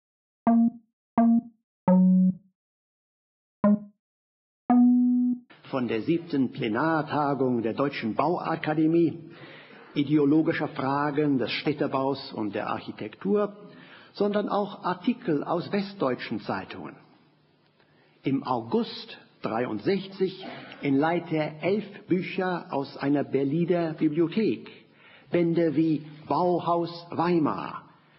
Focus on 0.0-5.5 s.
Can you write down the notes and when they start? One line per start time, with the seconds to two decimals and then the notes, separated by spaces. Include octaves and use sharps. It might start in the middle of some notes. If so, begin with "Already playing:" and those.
0.47 A#3
1.18 A#3
1.88 F#3
3.64 G#3
4.70 B3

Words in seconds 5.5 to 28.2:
von der siebten Plenartagung der Deutschen Bauakademie, ideologischer Fragen des Städtebaus und der Architektur, sondern auch Artikel aus westdeutschen Zeitungen. Im August 63 entleiht er elf Bücher aus einer Berliner Bibliothek. Bände wie Bauhaus Weimar,